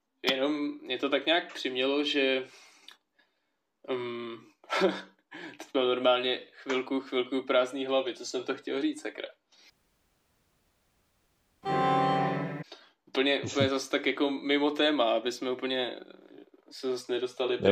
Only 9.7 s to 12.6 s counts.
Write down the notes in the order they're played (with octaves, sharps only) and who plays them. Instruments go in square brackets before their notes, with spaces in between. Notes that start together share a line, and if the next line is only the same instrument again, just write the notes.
[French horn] F#2 [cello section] D3 E3 [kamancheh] C4 F#4 [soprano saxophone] G4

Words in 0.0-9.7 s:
jenom mě to tak nějak přimělo, že um, to bylo normálně chvilku, chvilku prázdný hlavy, co jsem to chtěl říct, sakra.